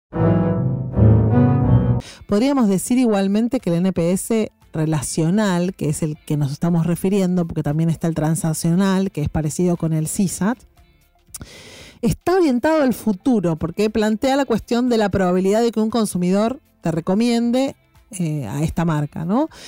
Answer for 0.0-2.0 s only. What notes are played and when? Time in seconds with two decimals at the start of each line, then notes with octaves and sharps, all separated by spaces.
0.16 A#1 G#2 D#3 E3 F#3 G#3
0.56 C3
0.93 A1 D#2 A2 G3
1.30 F#2 C#3 B3
1.63 A#1 D#2 G#2 B2 F#3